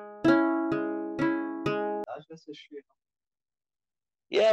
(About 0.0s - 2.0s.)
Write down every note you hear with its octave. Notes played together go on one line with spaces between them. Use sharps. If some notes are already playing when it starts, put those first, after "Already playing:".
Already playing: G#3
C#4 E4
G#3
C#4 E4
G#3